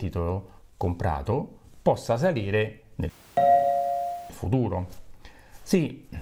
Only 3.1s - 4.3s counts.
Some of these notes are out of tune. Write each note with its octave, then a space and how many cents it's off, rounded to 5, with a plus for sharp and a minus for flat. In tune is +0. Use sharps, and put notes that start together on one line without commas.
C#5 +25 F5 +0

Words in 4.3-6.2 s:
futuro. Sì,